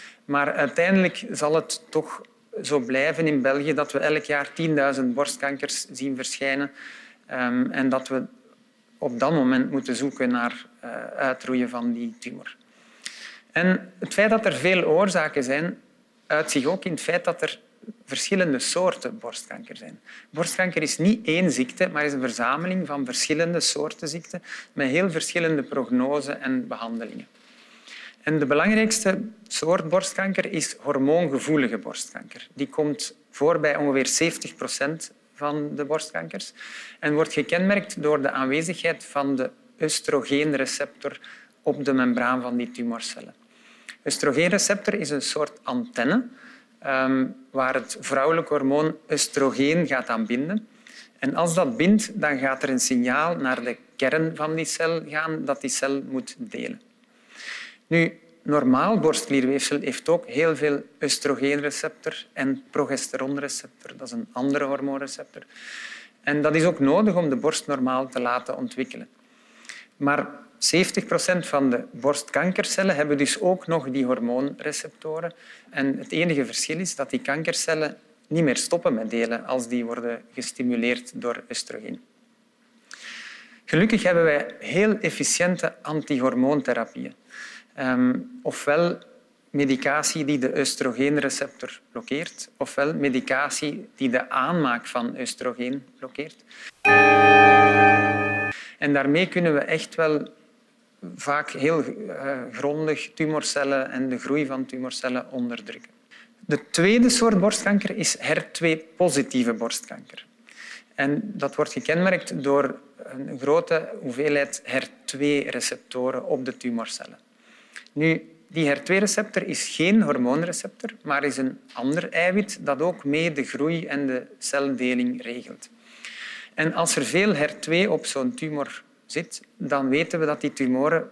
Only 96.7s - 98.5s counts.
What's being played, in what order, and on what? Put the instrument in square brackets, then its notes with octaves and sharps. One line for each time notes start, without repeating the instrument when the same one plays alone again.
[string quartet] G#2 D3 [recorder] G#4 [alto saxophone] G5 [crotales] A6 D#7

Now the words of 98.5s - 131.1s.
En daarmee kunnen we echt wel vaak heel uh, grondig tumorcellen en de groei van tumorcellen onderdrukken. De tweede soort borstkanker is HER2-positieve borstkanker. En dat wordt gekenmerkt door een grote hoeveelheid HER2-receptoren op de tumorcellen. Nu, die HER2-receptor is geen hormoonreceptor, maar is een ander eiwit dat ook mee de groei en de celdeling regelt. En als er veel HER2 op zo'n tumor zit, dan weten we dat die tumoren